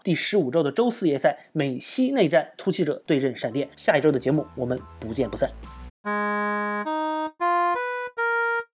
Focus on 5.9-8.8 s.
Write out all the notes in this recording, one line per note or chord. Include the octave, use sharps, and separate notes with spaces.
G#3
D#4
F4
B4
A#4